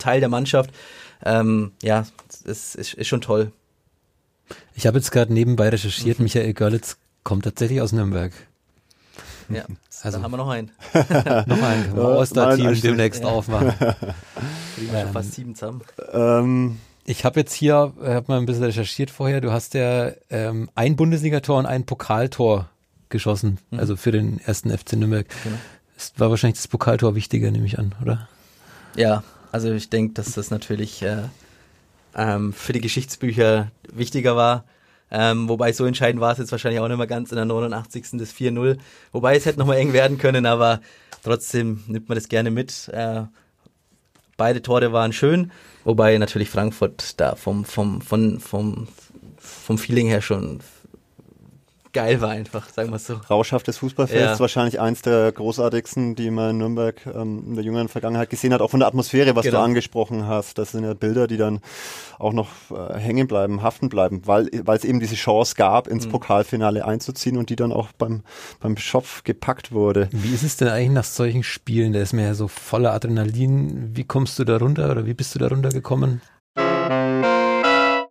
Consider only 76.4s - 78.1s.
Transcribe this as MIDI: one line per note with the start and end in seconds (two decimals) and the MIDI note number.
76.57 76.85 49
76.57 76.85 52
76.57 76.85 53
76.57 76.85 76
76.89 77.21 48
77.23 77.62 58
77.23 77.62 65
77.23 77.62 72
77.63 77.98 61
77.63 77.98 71
77.63 77.98 76
77.63 77.98 77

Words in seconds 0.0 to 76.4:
Teil der Mannschaft. Ähm, ja, es ist, ist schon toll. Ich habe jetzt gerade nebenbei recherchiert, mhm. Michael Görlitz kommt tatsächlich aus Nürnberg. Ja, also da haben wir noch einen. noch einen können wir aus der Team demnächst ja. aufmachen. Kriegen wir ähm, schon fast sieben zusammen. Ähm, ich habe jetzt hier, habe mal ein bisschen recherchiert vorher, du hast ja ähm, ein Bundesligator und ein Pokaltor geschossen, mhm. also für den ersten FC Nürnberg. Genau. Das war wahrscheinlich das Pokaltor wichtiger, nehme ich an, oder? Ja, also ich denke, dass das natürlich äh, ähm, für die Geschichtsbücher wichtiger war. Ähm, wobei so entscheidend war es jetzt wahrscheinlich auch nicht mehr ganz in der 89. das 4-0. Wobei es hätte nochmal eng werden können, aber trotzdem nimmt man das gerne mit. Äh, beide Tore waren schön, wobei natürlich Frankfurt da vom, vom, vom, vom, vom Feeling her schon geil war einfach, sagen wir es so. Rauschhaftes Fußballfest, ja. wahrscheinlich eins der großartigsten, die man in Nürnberg ähm, in der jüngeren Vergangenheit gesehen hat, auch von der Atmosphäre, was genau. du angesprochen hast. Das sind ja Bilder, die dann auch noch äh, hängen bleiben, haften bleiben, weil weil es eben diese Chance gab, ins mhm. Pokalfinale einzuziehen und die dann auch beim, beim Schopf gepackt wurde. Wie ist es denn eigentlich nach solchen Spielen? Der ist mir ja so voller Adrenalin. Wie kommst du da runter oder wie bist du da runtergekommen?